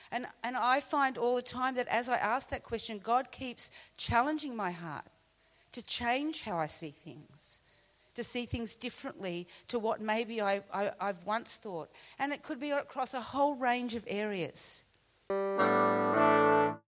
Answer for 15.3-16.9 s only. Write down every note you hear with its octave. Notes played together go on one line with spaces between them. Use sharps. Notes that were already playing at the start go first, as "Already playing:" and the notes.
Already playing: G3
A2 G3 B3 D4
A2 E3 A3 D4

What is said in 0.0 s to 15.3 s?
And, and I find all the time that as I ask that question, God keeps challenging my heart to change how I see things, to see things differently to what maybe I, I, I've once thought. And it could be across a whole range of areas.